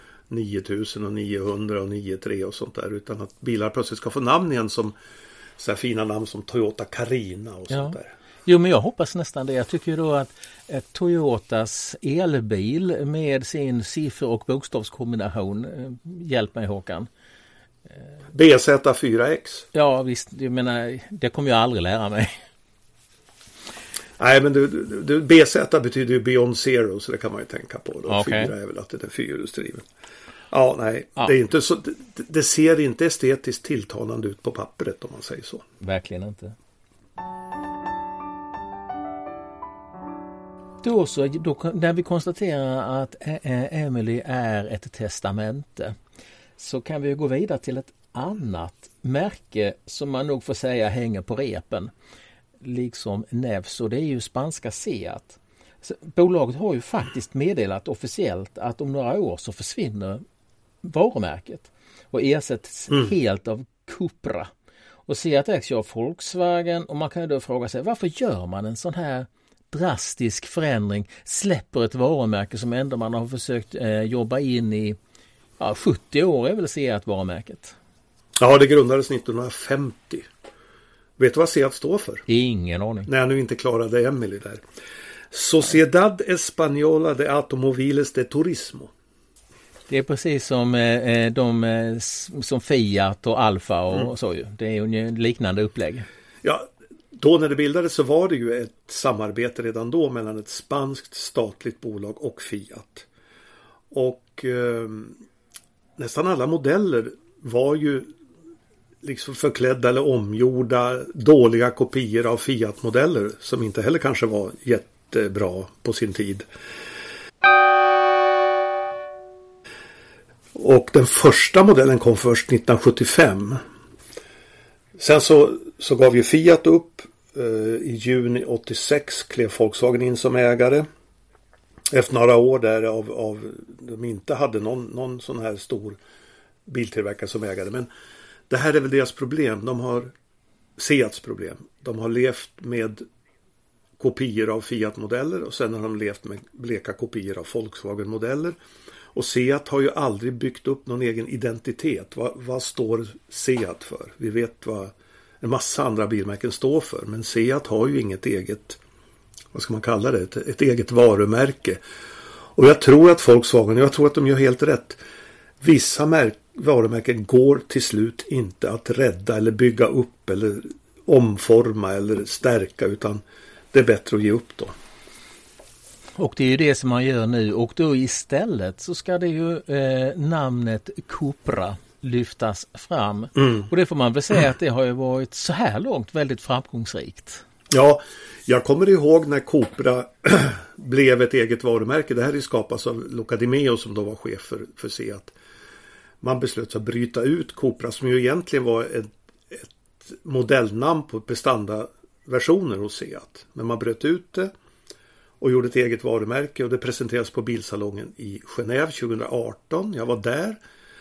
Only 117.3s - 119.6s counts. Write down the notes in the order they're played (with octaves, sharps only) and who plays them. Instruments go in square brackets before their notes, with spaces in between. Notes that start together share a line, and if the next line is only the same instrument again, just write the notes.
[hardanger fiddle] F#4 D5 [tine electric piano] G5 D#6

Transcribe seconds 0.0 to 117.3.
9000 och 900 och 93 och sånt där. Utan att bilar plötsligt ska få namn igen som så här fina namn som Toyota Carina och ja. sånt där. Jo men jag hoppas nästan det. Jag tycker då att Toyotas elbil med sin siffror och bokstavskombination, eh, hjälp mig Håkan. BZ4X. Ja visst, jag menar det kommer jag aldrig lära mig. Nej men du, du, BZ betyder ju Beyond Zero så det kan man ju tänka på. Då. Okay. Fyra är väl att det är fyrhjulsdriven. Ja, nej, ja. det är inte så. Det, det ser inte estetiskt tilltalande ut på pappret om man säger så. Verkligen inte. Då så, då, när vi konstaterar att Emily är ett testamente så kan vi gå vidare till ett annat märke som man nog får säga hänger på repen. Liksom Nevs och det är ju spanska Seat. Så bolaget har ju faktiskt meddelat officiellt att om några år så försvinner varumärket och ersätts mm. helt av Cupra. Och Seat ägs ju av Volkswagen och man kan ju då fråga sig varför gör man en sån här drastisk förändring, släpper ett varumärke som ändå man har försökt eh, jobba in i ja, 70 år är väl Seat varumärket. Ja, det grundades 1950. Vet du vad Seat står för? Ingen aning. När jag nu inte klarade Emily där. Sociedad Española de Automoviles de Turismo. Det är precis som eh, eh de eh, som Fiat och Alfa och, mm. så ju. Det är ju liknande upplägg. Ja, då när det bildades så var det ju ett samarbete redan då mellan ett spanskt statligt bolag och Fiat. Och eh, nästan alla modeller var ju liksom förklädda eller omgjorda dåliga kopior av Fiat-modeller som inte heller kanske var jättebra på sin tid.